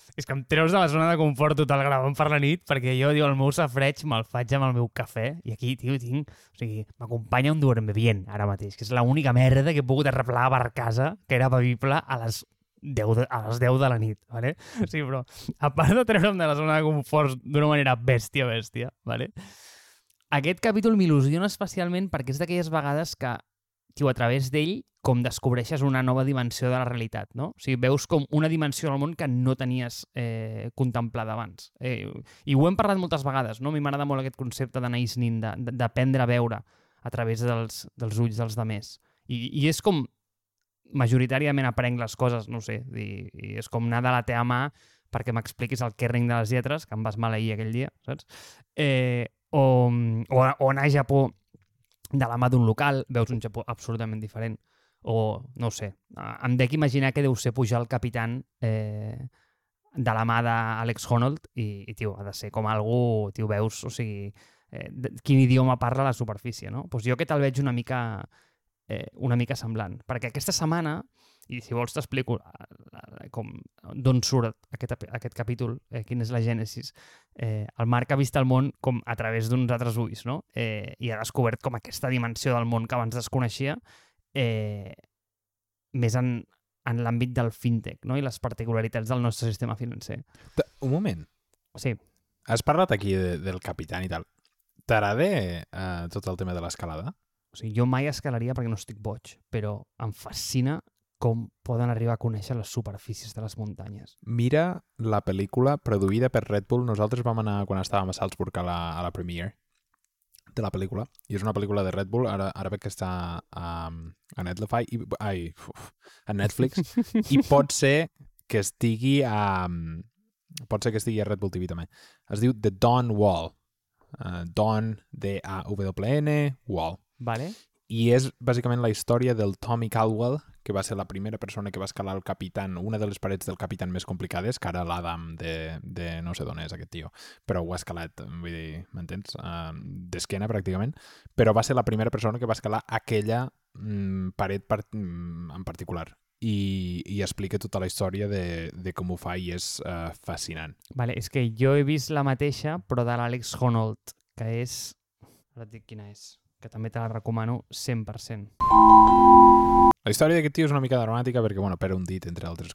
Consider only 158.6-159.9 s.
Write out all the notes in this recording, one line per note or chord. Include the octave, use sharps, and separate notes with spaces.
C6
A3 E4 G5 B5
G5 B5
A3 C4 F4 G5 B5